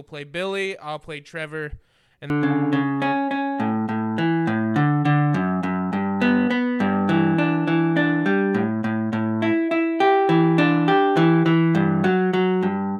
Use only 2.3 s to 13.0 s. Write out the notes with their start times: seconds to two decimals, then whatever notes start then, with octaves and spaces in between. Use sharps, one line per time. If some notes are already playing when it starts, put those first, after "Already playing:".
Already playing: D3
2.43 C#3
2.73 C#3
3.02 C#4
3.31 C#4
3.60 A2
3.89 A2
4.18 E3
4.47 A2
4.76 D3
5.05 D3
5.34 F#2
5.63 F#2
5.93 G2
6.21 B3
6.50 B3
6.80 G2
7.09 E3
7.38 D4
7.67 E3
7.97 D4
8.26 G3
8.54 A2
8.84 A2
9.13 A2
9.42 E4
9.71 E4
10.00 G4
10.29 E3
10.58 D4
10.88 G4
11.17 E3
11.46 E3
11.75 G2
12.04 F#3
12.33 F#3
12.63 G2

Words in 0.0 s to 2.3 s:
play Billy, I'll play Trevor, and